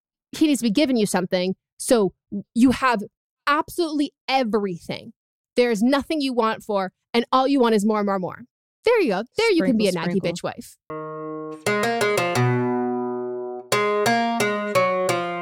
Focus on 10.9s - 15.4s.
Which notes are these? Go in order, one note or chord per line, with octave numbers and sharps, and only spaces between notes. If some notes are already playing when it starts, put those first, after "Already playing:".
Already playing: D#3
G#3
A#3
G#3
F3
B2
G#3
A#3
G#3
F#3
F3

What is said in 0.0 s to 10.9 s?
he needs to be giving you something. So you have absolutely everything. There's nothing you want for, and all you want is more, and more, and more. There you go. There you can be a Sprinkle, naggy bitch wife.